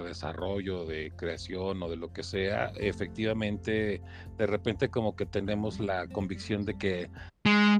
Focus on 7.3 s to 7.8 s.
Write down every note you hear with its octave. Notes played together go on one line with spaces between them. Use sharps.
G#3